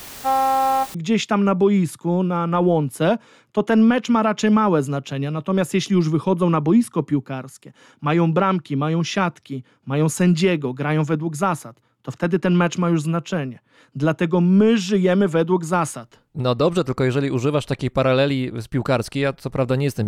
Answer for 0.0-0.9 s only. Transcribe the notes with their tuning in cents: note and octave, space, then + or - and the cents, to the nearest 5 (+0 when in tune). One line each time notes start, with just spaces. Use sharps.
C4 +35